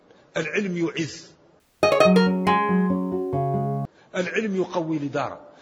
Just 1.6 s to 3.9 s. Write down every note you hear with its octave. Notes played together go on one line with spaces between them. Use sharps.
G#4 D#5
C#5
D#5
F#3
A#4
C#4
G#3 G#4
F#3
C#4
F#4
C#3
G#3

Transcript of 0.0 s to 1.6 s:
العلم يعز.